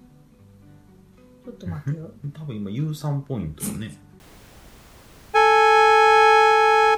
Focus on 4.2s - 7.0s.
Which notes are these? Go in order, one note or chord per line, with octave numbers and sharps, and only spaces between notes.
A4 G#5